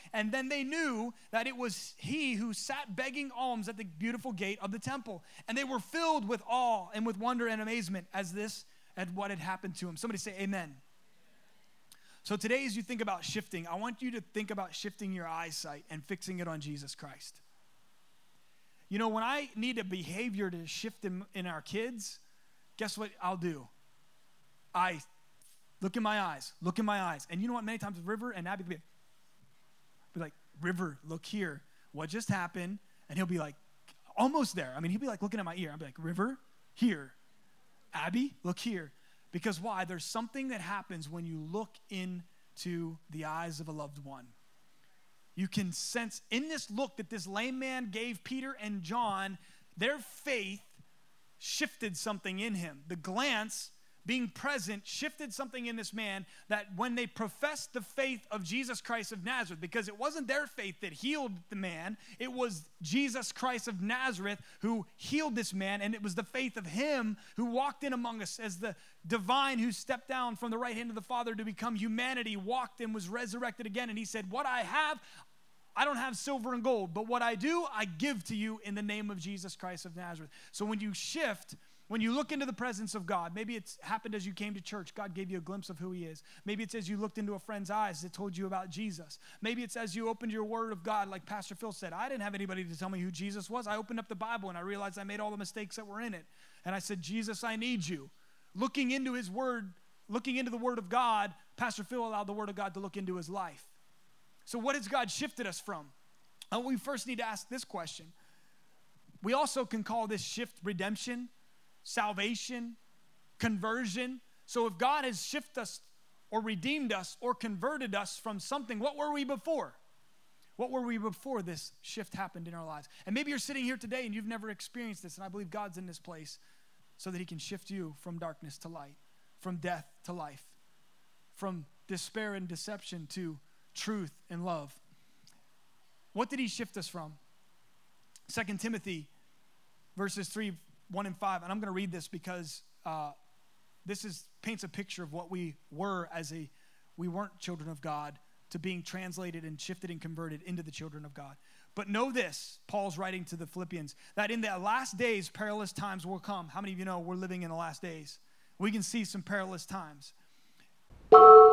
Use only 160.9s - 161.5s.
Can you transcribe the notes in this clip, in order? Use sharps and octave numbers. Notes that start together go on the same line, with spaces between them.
A4 F#5 C#6 E6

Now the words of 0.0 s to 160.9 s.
And then they knew that it was he who sat begging alms at the beautiful gate of the temple. And they were filled with awe and with wonder and amazement as this, at what had happened to him. Somebody say, Amen. So today, as you think about shifting, I want you to think about shifting your eyesight and fixing it on Jesus Christ. You know, when I need a behavior to shift in, in our kids, guess what I'll do? I look in my eyes, look in my eyes. And you know what? Many times River and Abby be, be like, River, look here. What just happened? And he'll be like, almost there. I mean, he'll be like looking at my ear. I'll be like, River, here. Abby, look here. Because why? There's something that happens when you look into the eyes of a loved one. You can sense in this look that this lame man gave Peter and John, their faith shifted something in him. The glance, being present, shifted something in this man that when they professed the faith of Jesus Christ of Nazareth, because it wasn't their faith that healed the man, it was Jesus Christ of Nazareth who healed this man, and it was the faith of him who walked in among us as the divine who stepped down from the right hand of the Father to become humanity, walked and was resurrected again. And he said, What I have, I don't have silver and gold, but what I do, I give to you in the name of Jesus Christ of Nazareth. So when you shift, when you look into the presence of God, maybe it's happened as you came to church, God gave you a glimpse of who He is. Maybe it's as you looked into a friend's eyes that told you about Jesus. Maybe it's as you opened your Word of God, like Pastor Phil said. I didn't have anybody to tell me who Jesus was. I opened up the Bible and I realized I made all the mistakes that were in it. And I said, Jesus, I need you. Looking into His Word, looking into the Word of God, Pastor Phil allowed the Word of God to look into his life. So, what has God shifted us from? And we first need to ask this question. We also can call this shift redemption, salvation, conversion. So, if God has shifted us or redeemed us or converted us from something, what were we before? What were we before this shift happened in our lives? And maybe you're sitting here today and you've never experienced this, and I believe God's in this place so that He can shift you from darkness to light, from death to life, from despair and deception to truth, and love. What did he shift us from? Second Timothy, verses 3, 1 and 5. And I'm going to read this because uh, this is paints a picture of what we were as a we weren't children of God to being translated and shifted and converted into the children of God. But know this, Paul's writing to the Philippians, that in the last days perilous times will come. How many of you know we're living in the last days? We can see some perilous times.